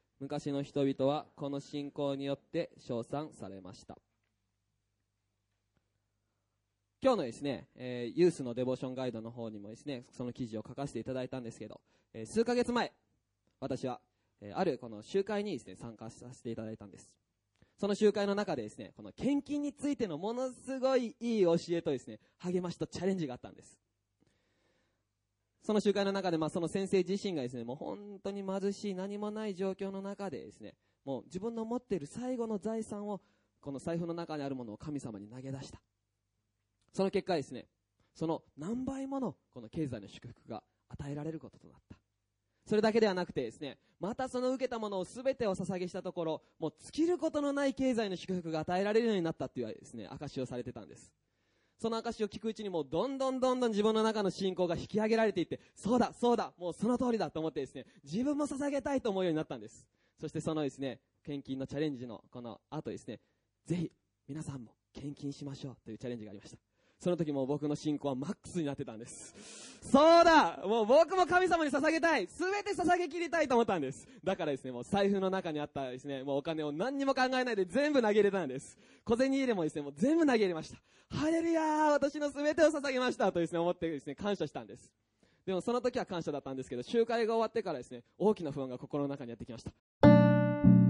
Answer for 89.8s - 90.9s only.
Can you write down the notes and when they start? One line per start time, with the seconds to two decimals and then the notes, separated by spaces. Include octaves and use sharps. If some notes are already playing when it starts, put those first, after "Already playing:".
90.03 B2 F#3 A3 C#4 D4
90.64 B2 F#3 A3 C#4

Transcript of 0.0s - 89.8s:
昔の人々はこの信仰によって称賛されました。今日のですね、えーユースのデボーションガイドの方にもですね、その記事を書かせていただいたんですけど、えー数ヶ月前、私は、えーあるこの集会にですね、参加させていただいたんです。その集会の中でですね、この献金についてのものすごいいい教えとですね、励ましとチャレンジがあったんです。その集会の中で、まあ、その先生自身がですね、もう本当に貧しい何もない状況の中でですね、もう自分の持っている最後の財産を、この財布の中にあるものを神様に投げ出した。その結果ですね、その何倍ものこの経済の祝福が与えられることとなった。それだけではなくてですね、またその受けたものを全てお捧げしたところ、もう尽きることのない経済の祝福が与えられるようになったっていうですね、証しをされてたんです。その証を聞くうちにもうどんどんどんどん自分の中の信仰が引き上げられていって、そうだ、そうだ、もうその通りだと思ってですね、自分も捧げたいと思うようになったんです。そしてそのですね、献金のチャレンジのこの後ですね、ぜひ皆さんも献金しましょうというチャレンジがありました。その時も僕の信仰はマックスになってたんです。そうだもう僕も神様に捧げたいすべて捧げ切りたいと思ったんです。だからですね、もう財布の中にあったですね、もうお金を何にも考えないで全部投げ入れたんです。小銭入れもですね、もう全部投げ入れました。ハレルヤー私のすべてを捧げましたとですね、思ってですね、感謝したんです。でもその時は感謝だったんですけど、集会が終わってからですね、大きな不安が心の中にやってきました。